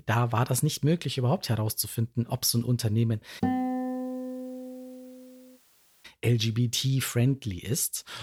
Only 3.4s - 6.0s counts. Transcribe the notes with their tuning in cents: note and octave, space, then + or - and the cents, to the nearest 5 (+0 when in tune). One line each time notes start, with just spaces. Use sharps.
C4 -45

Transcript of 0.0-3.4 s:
da war das nicht möglich, überhaupt herauszufinden, ob so ein Unternehmen